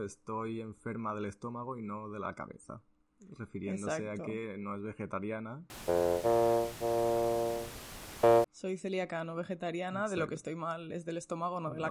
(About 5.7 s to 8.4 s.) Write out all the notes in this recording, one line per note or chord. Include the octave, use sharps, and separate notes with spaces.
F2
A#2
A#2
A#2